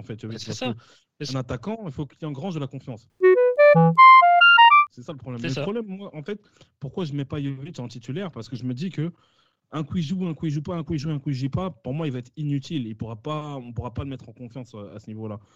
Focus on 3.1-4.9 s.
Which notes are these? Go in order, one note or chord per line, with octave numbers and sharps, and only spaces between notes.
F#4
B4
D5
E3
C6
F5
F6
A#5
D6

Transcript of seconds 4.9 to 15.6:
C'est ça le problème. le problème, moi, en fait, pourquoi je mets pas Jovic en titulaire? Parce que je me dis que un coup il joue, un coup il joue pas, un coup il joue, un coup il joue pas. Pour moi, il va être inutile. Il pourra pas, on pourra pas le mettre en confiance à, ce niveau-là.